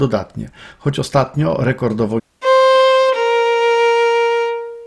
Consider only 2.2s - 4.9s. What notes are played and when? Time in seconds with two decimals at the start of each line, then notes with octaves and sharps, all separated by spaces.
2.44 C5
3.15 A#4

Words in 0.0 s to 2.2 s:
dodatnie, choć ostatnio rekordowo